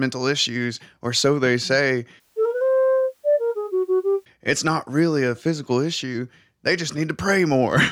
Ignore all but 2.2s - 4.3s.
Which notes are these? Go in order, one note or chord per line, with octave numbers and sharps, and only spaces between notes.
A4
A#4
B4
C5
D5
A#4
G#4
F#4
F#4
G4